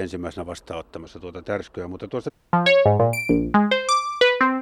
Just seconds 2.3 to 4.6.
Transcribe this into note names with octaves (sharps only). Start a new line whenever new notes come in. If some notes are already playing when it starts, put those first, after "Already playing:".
F3
C#5
G#2
A#2
D7
A#1
G#3
C5
D6
B4
C4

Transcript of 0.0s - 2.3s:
ensimmäisenä vastaanottamassa tuota tärskyä. Mutta tuosta